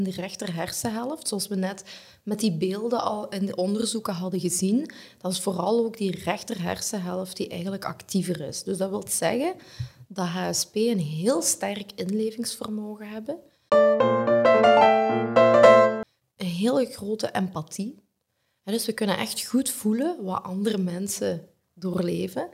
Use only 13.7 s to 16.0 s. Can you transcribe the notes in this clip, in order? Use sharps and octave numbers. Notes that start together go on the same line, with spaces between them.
A3 D5
A#2 C5
A#2 D5
C5 E5
A3
D5 F5
A5
A3 E5 G5
A#2
A#2 C5 E5
D5
A3 C5 E5